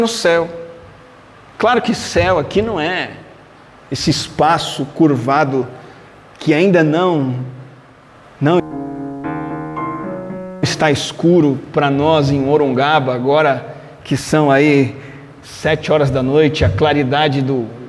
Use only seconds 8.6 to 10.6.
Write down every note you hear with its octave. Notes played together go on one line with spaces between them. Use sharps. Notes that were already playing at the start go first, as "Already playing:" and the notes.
Already playing: D#2
C#3
C#3
D#2
D#2
C2 C6
F#3
F#3